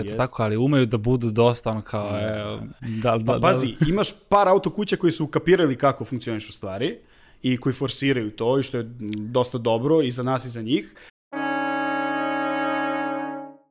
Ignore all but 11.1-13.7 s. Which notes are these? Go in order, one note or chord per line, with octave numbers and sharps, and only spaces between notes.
D3 C#4 D#4